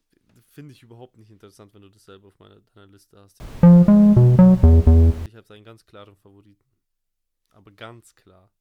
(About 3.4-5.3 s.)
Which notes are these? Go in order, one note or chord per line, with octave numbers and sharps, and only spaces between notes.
F3
G#3
B2
F#3
E2
E2